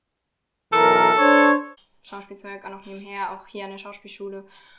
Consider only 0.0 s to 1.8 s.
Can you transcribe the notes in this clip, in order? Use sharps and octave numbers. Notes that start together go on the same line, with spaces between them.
B1 E3 A4 A#4
D4 C5 C#5